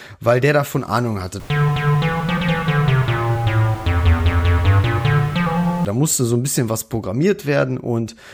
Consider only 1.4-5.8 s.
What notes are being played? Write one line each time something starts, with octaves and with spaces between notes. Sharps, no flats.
D3
D3
E3
F3
F3
E3
D3
C3
A#2
A2
F2
E2
F2
F2
G2
A#2
D3
F3
E3
F3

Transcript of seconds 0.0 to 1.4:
weil der davon Ahnung hatte.